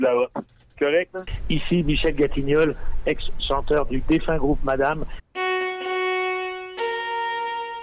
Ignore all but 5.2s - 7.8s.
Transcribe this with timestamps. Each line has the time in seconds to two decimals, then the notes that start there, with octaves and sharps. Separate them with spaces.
5.36 F#4
5.81 F#4
6.77 A#4